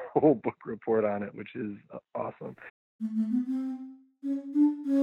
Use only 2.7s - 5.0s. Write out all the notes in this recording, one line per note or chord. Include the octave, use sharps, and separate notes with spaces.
A3
A3
B3
C4
C#4
D4
C#4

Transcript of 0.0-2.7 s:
whole book report on it, which is awesome.